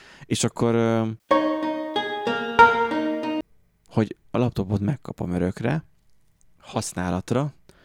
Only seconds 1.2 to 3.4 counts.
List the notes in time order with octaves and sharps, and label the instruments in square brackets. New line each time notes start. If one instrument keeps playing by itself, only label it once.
[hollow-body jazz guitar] D#4 [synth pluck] C#5
[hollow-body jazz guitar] D#4
G#4
A#3
[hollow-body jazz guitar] A#3 [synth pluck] A#4
[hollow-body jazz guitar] D#4
D#4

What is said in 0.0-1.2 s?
és akkor,